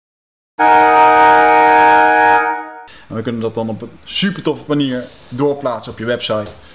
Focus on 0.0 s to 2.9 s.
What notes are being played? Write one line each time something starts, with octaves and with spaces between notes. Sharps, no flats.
D#4 A#4 F#5 G#5